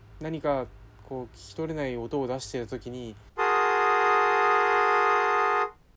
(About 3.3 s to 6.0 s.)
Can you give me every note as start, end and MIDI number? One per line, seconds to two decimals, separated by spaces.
3.38 5.62 66
3.38 5.62 68
3.38 5.62 70
3.38 5.62 81
3.38 5.62 84
3.38 5.62 87